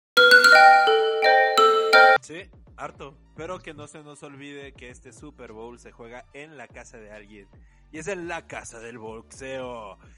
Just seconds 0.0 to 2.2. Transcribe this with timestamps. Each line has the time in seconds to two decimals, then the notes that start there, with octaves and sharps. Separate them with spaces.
0.17 B4 F6
0.31 F#6
0.44 F6
0.52 D#5 G5
0.87 A4
1.22 C5 D#5 G5
1.58 A4 E6
1.93 C5 D#5 G5 F6